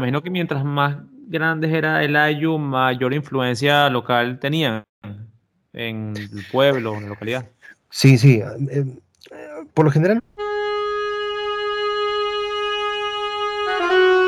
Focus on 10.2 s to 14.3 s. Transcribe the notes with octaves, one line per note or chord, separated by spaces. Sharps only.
G#4
F#4
F4
F#4